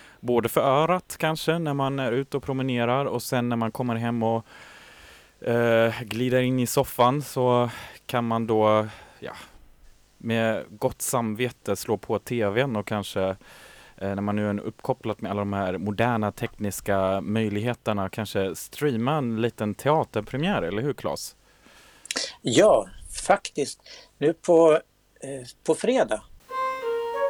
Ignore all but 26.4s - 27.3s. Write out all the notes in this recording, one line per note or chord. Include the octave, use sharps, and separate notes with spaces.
C5
A#4
C#5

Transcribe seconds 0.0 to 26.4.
Både för örat kanske när man är ute och promenerar och sen när man kommer hem och eh, glider in i soffan så kan man då, ja, med gott samvete slå på tvn och kanske eh, när man nu är uppkopplad med alla de här moderna tekniska möjligheterna kanske streama en liten teaterpremiär, eller hur Claes? Ja, faktiskt. Nu på, eh, på fredag